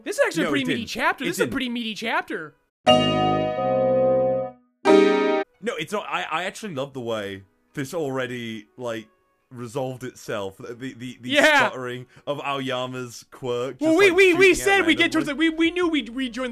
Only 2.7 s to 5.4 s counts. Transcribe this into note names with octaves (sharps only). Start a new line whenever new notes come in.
G#1 B3 D#5 F7
C2 C5
G3 B3 C#4 D#4 G4 G#4